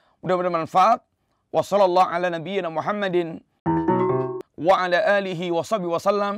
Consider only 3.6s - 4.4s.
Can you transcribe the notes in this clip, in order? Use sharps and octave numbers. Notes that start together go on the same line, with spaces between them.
E2 E4
E4
B2 F#3 E4
F#4
C3 G4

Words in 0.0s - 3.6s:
Mudah-mudahan manfaat. Wassallallahu ala nabiyyina Muhammadin